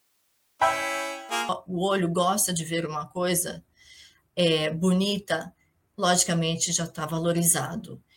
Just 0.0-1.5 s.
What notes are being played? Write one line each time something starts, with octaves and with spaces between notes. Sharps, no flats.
C#4 E4 E5 G5 B5
A#3 F4 G#4